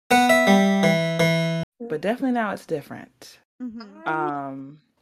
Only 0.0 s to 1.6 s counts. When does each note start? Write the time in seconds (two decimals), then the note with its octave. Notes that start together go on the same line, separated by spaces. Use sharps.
0.11 B3 F#5
0.30 E5
0.47 G3
0.83 E3
1.20 E3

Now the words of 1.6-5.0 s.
But definitely now it's different. Mm-hmm. Um